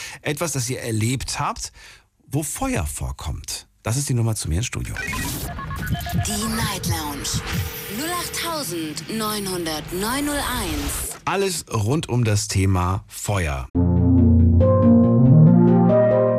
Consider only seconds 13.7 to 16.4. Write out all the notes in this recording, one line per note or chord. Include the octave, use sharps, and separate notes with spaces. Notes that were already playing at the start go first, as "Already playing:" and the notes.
F2 A#2
A#2
A#3
F3
F2
G2 C5
A#3
A#2 G3
C3
A#2
D#3
F3 C4
G4
G3 D#5
C5